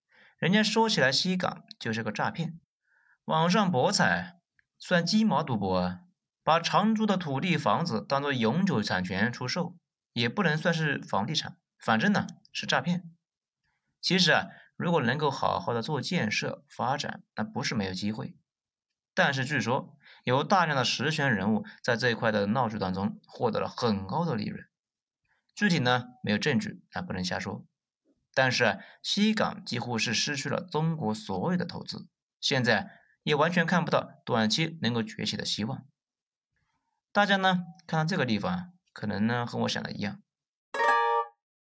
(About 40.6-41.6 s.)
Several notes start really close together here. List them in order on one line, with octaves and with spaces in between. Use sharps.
C#5 A#4 D5 G#5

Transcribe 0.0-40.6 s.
人家说起来，西港就是个诈骗，网上博彩算鸡毛赌博啊！把长租的土地房子当做永久产权出售，也不能算是房地产，反正呢是诈骗。其实啊，如果能够好好的做建设发展，那不是没有机会。但是据说有大量的实权人物在这一块的闹剧当中获得了很高的利润。具体呢没有证据，那不能瞎说。但是西港几乎是失去了中国所有的投资，现在也完全看不到短期能够崛起的希望。大家呢看到这个地方，可能呢和我想的一样，